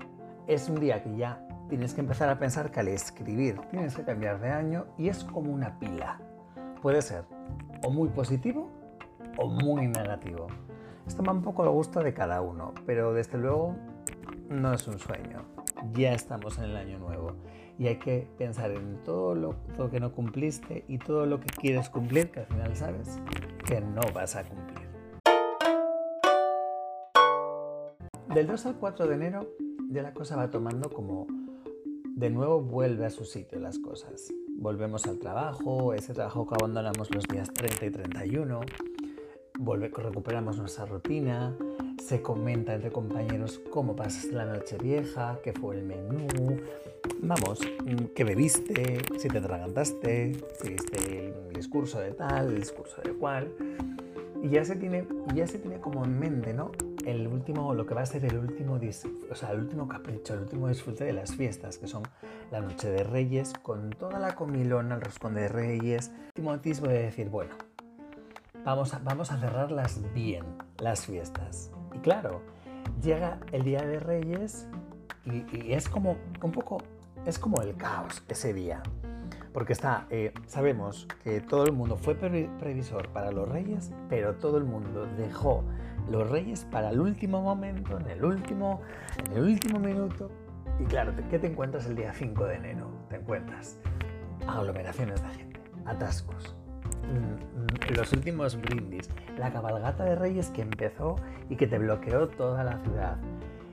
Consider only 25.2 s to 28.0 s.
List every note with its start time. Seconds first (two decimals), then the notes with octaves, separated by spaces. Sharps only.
25.26 F4 A4 A#4 D#5
25.61 D#4 E4
26.24 F#4 D5
27.15 D3 B4 C#6